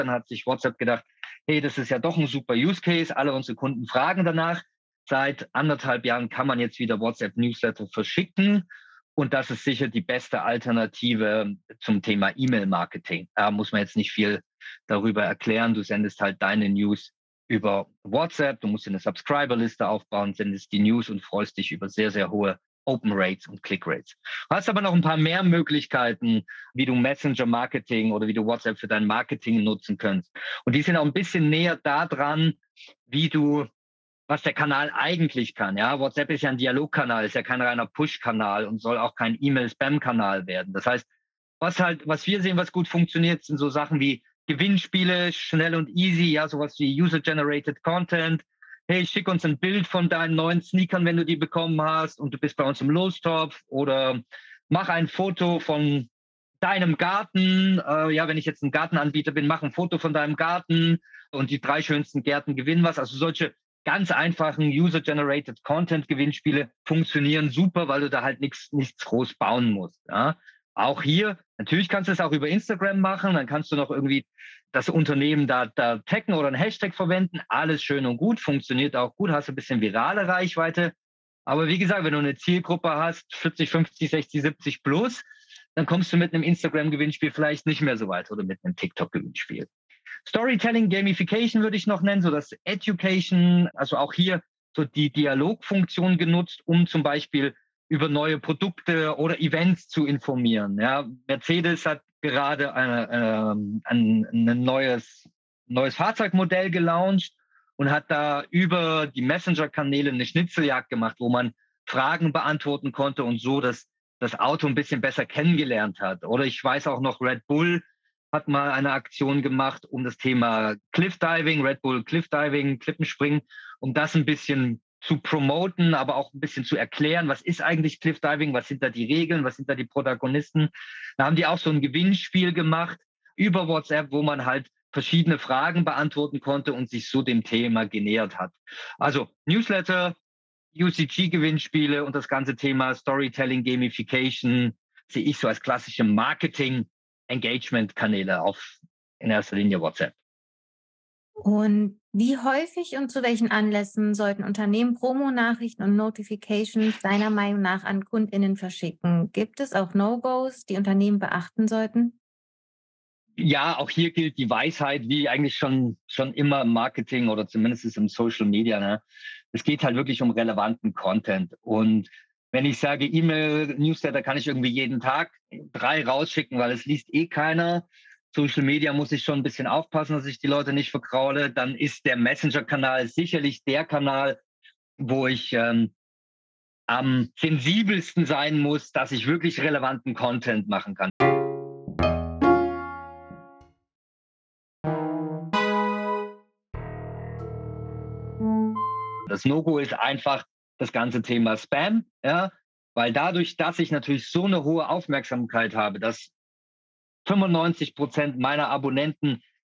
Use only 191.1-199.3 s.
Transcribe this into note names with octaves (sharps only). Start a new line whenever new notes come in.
C#3 F4 G4
E2 D#5
C#4 F4
D#3 E3
G#3 B4 B5 D#6 D#7
D#1
A2 A4
A3
C6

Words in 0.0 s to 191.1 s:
Dann hat sich WhatsApp gedacht, hey, das ist ja doch ein super Use Case. Alle unsere Kunden fragen danach. Seit anderthalb Jahren kann man jetzt wieder WhatsApp Newsletter verschicken. Und das ist sicher die beste Alternative zum Thema E-Mail-Marketing. Da muss man jetzt nicht viel darüber erklären. Du sendest halt deine News über WhatsApp. Du musst dir eine Subscriber-Liste aufbauen, sendest die News und freust dich über sehr, sehr hohe Open Rates und Click Rates. Du hast aber noch ein paar mehr Möglichkeiten, wie du Messenger Marketing oder wie du WhatsApp für dein Marketing nutzen kannst. Und die sind auch ein bisschen näher da dran, wie du was der Kanal eigentlich kann. Ja, WhatsApp ist ja ein Dialogkanal, ist ja kein reiner Push-Kanal und soll auch kein E-Mail-Spam-Kanal werden. Das heißt, was halt, was wir sehen, was gut funktioniert, sind so Sachen wie Gewinnspiele, schnell und easy, ja, sowas wie User-Generated Content, hey, schick uns ein Bild von deinen neuen Sneakern, wenn du die bekommen hast und du bist bei uns im Lostopf oder mach ein Foto von deinem Garten. Äh, ja, wenn ich jetzt ein Gartenanbieter bin, mach ein Foto von deinem Garten und die drei schönsten Gärten gewinnen was. Also solche ganz einfachen User-Generated Content-Gewinnspiele funktionieren super, weil du da halt nichts nichts groß bauen musst. Ja. Auch hier, natürlich kannst du es auch über Instagram machen, dann kannst du noch irgendwie das Unternehmen da, da taggen oder ein Hashtag verwenden. Alles schön und gut, funktioniert auch gut, hast ein bisschen virale Reichweite. Aber wie gesagt, wenn du eine Zielgruppe hast, 40, 50, 60, 70 plus, dann kommst du mit einem Instagram-Gewinnspiel vielleicht nicht mehr so weit oder mit einem TikTok-Gewinnspiel. Storytelling, Gamification würde ich noch nennen, so das Education, also auch hier so die Dialogfunktion genutzt, um zum Beispiel über neue Produkte oder Events zu informieren. Ja, Mercedes hat gerade eine, ähm, ein, ein neues, neues Fahrzeugmodell gelauncht und hat da über die Messenger-Kanäle eine Schnitzeljagd gemacht, wo man Fragen beantworten konnte und so das, das Auto ein bisschen besser kennengelernt hat. Oder ich weiß auch noch, Red Bull hat mal eine Aktion gemacht um das Thema Cliff Diving, Red Bull Cliff Diving, Klippenspringen, um das ein bisschen zu promoten, aber auch ein bisschen zu erklären, was ist eigentlich Cliff Diving, was sind da die Regeln, was sind da die Protagonisten. Da haben die auch so ein Gewinnspiel gemacht über WhatsApp, wo man halt verschiedene Fragen beantworten konnte und sich so dem Thema genähert hat. Also Newsletter, UCG-Gewinnspiele und das ganze Thema Storytelling, Gamification sehe ich so als klassische Marketing-Engagement-Kanäle auf in erster Linie WhatsApp. Und wie häufig und zu welchen Anlässen sollten Unternehmen Promo-Nachrichten und Notifications deiner Meinung nach an KundInnen verschicken? Gibt es auch No-Gos, die Unternehmen beachten sollten? Ja, auch hier gilt die Weisheit, wie eigentlich schon, schon immer im Marketing oder zumindest im Social Media. Ne? Es geht halt wirklich um relevanten Content. Und wenn ich sage E-Mail, Newsletter, kann ich irgendwie jeden Tag drei rausschicken, weil es liest eh keiner Social Media muss ich schon ein bisschen aufpassen, dass ich die Leute nicht verkraule. Dann ist der Messenger-Kanal sicherlich der Kanal, wo ich ähm, am sensibelsten sein muss, dass ich wirklich relevanten Content machen kann.